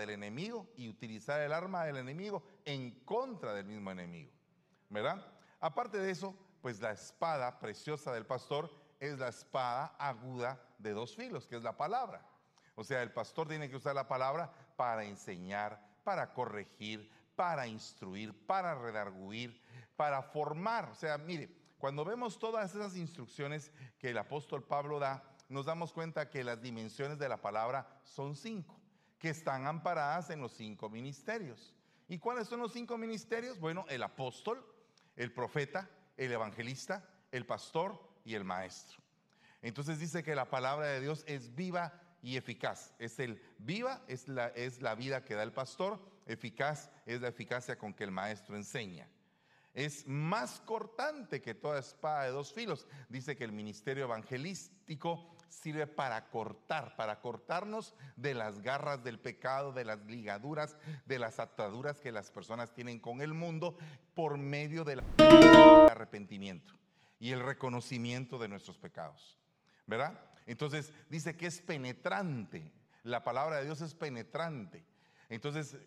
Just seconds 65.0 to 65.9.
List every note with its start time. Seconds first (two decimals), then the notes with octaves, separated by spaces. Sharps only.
65.19 D#4
65.30 E4
65.42 A#4
65.53 D#4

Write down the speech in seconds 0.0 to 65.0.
del enemigo y utilizar el arma del enemigo en contra del mismo enemigo. ¿Verdad? Aparte de eso, pues la espada preciosa del pastor es la espada aguda de dos filos, que es la palabra. O sea, el pastor tiene que usar la palabra para enseñar, para corregir, para instruir, para redarguir, para formar. O sea, mire, cuando vemos todas esas instrucciones que el apóstol Pablo da, nos damos cuenta que las dimensiones de la palabra son cinco, que están amparadas en los cinco ministerios. ¿Y cuáles son los cinco ministerios? Bueno, el apóstol, el profeta, el evangelista, el pastor y el maestro. Entonces dice que la palabra de Dios es viva y eficaz. Es el viva, es la, es la vida que da el pastor, eficaz es la eficacia con que el maestro enseña es más cortante que toda espada de dos filos. Dice que el ministerio evangelístico sirve para cortar, para cortarnos de las garras del pecado, de las ligaduras, de las ataduras que las personas tienen con el mundo por medio del